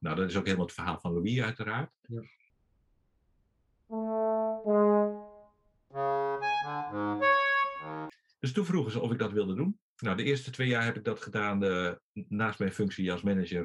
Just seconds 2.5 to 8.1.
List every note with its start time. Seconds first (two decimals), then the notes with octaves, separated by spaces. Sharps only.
3.92 A3
4.66 G#3
5.91 C#3
6.42 G#5
6.62 D3
6.88 G#2
7.21 C#5
7.77 D#2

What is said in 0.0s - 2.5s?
Nou, dat is ook helemaal het verhaal van Louis, uiteraard. Ja.